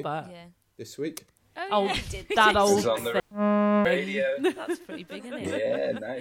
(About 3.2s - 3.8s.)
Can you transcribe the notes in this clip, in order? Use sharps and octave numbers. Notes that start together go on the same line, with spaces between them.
G#3